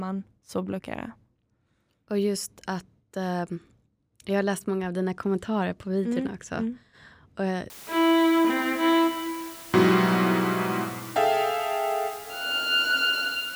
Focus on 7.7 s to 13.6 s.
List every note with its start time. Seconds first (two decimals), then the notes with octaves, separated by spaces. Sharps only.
7.88 E4
8.47 C4
8.78 E4
9.74 G#2 B2 F#3 G3 E4 F#4
11.16 G#4 A4 E5 F5 G5
12.35 F6 F#6